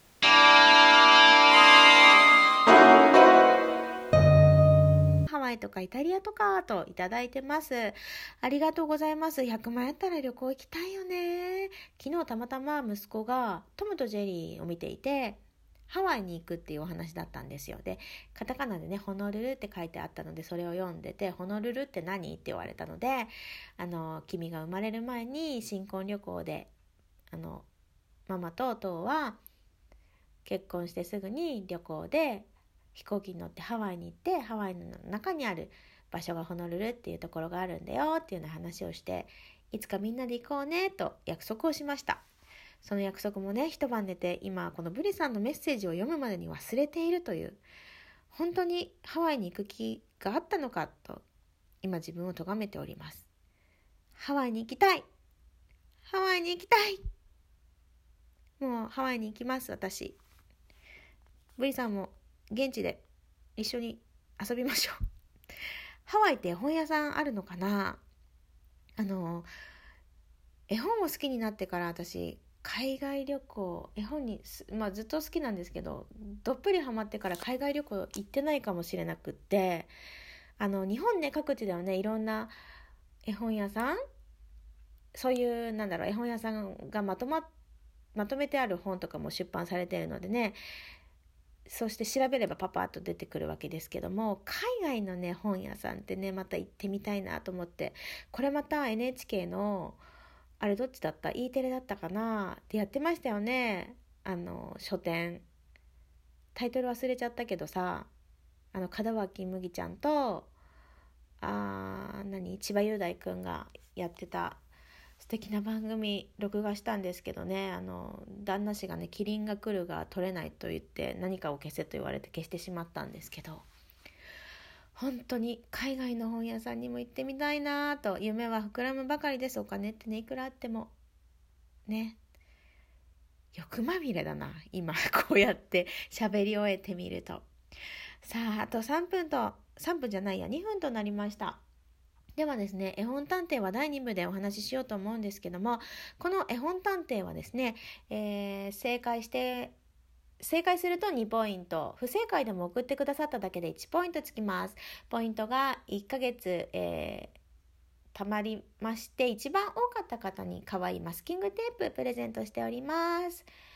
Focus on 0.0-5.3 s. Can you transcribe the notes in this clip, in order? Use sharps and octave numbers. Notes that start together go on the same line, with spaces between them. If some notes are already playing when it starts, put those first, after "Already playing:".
A#3 D4 E4 G4
D#5 C6
A#3 C#4 D#4 E4 F#4 F#5
E4 F#4 B4 C5 D#5 F#5
F#2 D3 D#5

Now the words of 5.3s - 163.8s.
ハワイとかイタリアとかといただいてます。ありがとうございます。100万円あったら旅行行きたいよね。昨日たまたま息子がトムとジェリーを見ていて、ハワイに行くっていうお話だったんですよ。で、カタカナでね、ホノルルって書いてあったので、それを読んでて、ホノルルって何？って言われたので、あの、君が生まれる前に新婚旅行で、あの、ママと父は結婚してすぐに旅行で飛行機に乗ってハワイに行って、ハワイの中にある場所がホノルルっていうところがあるんだよっていうような話をして、いつかみんなで行こうねと約束をしました。その約束もね、一晩寝て、今、このブリさんのメッセージを読むまでに忘れているという、本当にハワイに行く気があったのかと、今自分を咎めております。ハワイに行きたいハワイに行きたいもうハワイに行きます、私。ブリさんも現地で一緒に遊びましょう。ハワイって本屋さんあるのかな?あの、絵本を好きになってから私、海外旅行絵本に、まあ、ずっと好きなんですけどどっぷりハマってから海外旅行行ってないかもしれなくってあの日本ね各地ではねいろんな絵本屋さんそういうなんだろう絵本屋さんがまとままとめてある本とかも出版されているのでねそして調べればパパッと出てくるわけですけども海外のね本屋さんってねまた行ってみたいなと思って これまた NHK の あれどっちだった ?E テレだったかな？ってやってましたよね。あの、書店。タイトル忘れちゃったけどさ、あの、門脇麦ちゃんと、あー、何？千葉雄大くんがやってた素敵な番組録画したんですけどね、あの、旦那氏がね、キリンが来るが取れないと言って何かを消せと言われて消してしまったんですけど、本当に海外の本屋さんにも行ってみたいなと夢は膨らむばかりです。お金ってねいくらあっても。ね。欲まみれだな今こうやって喋り終えてみると。さああと3分と3分じゃないや2分となりました。ではですね、絵本探偵は第2部でお話ししようと思うんですけども、この絵本探偵はですね、えー、正解して 正解すると2ポイント。不正解でも送ってくださっただけで1ポイントつきます。ポイントが1ヶ月、えー、たまりまして、一番多かった方に可愛いマスキングテーププレゼントしております。